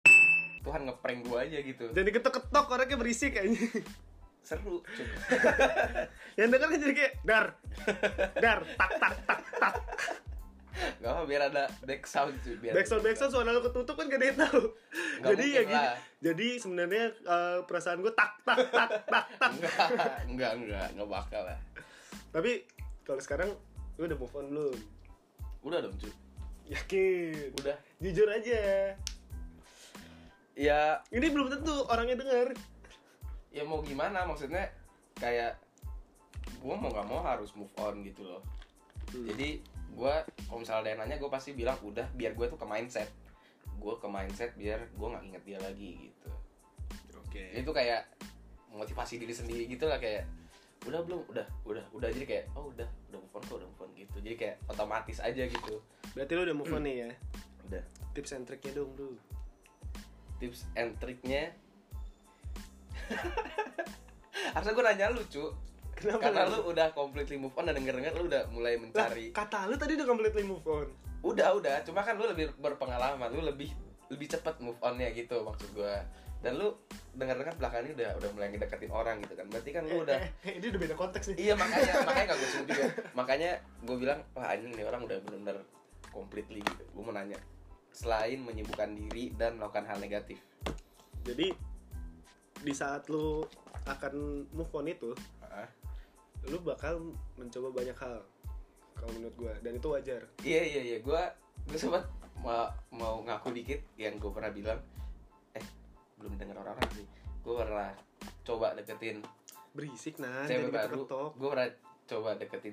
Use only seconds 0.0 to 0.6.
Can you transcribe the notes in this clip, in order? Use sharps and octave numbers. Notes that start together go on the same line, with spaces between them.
E7